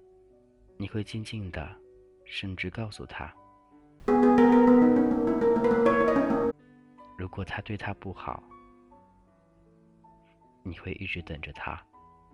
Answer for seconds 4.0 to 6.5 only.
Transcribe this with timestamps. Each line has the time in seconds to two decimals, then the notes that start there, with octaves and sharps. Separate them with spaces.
4.08 B3 G#4
4.22 B3 G#4
4.38 B3 A#4
4.52 B3 A#4
4.67 B3
4.82 D#4
4.96 C#4
5.11 A#3
5.27 E4
5.41 A#3 A#4
5.56 A#3
5.64 B4
5.71 A#3
5.86 E4 C#5
6.01 E4
6.08 D#5
6.16 C#4
6.30 A#3